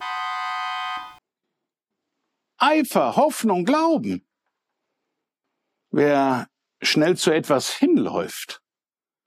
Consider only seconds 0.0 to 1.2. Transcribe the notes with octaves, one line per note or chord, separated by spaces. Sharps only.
F#5 A5 B5 C6 D#6 G6